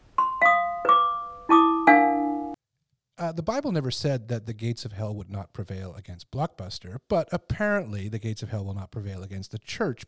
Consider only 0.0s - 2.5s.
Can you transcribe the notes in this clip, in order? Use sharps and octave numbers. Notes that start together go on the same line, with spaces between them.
C6
F5 D#6
B4 D6
E4 A5 D6 D#6
D4 A#4 F5 F#5 G#5